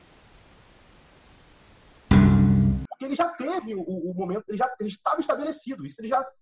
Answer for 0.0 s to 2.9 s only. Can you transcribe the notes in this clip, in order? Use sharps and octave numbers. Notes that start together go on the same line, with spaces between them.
C2 F#2 D3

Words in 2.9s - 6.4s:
Porque ele já teve o, o momento, ele já ele estava estabelecido. Isso ele já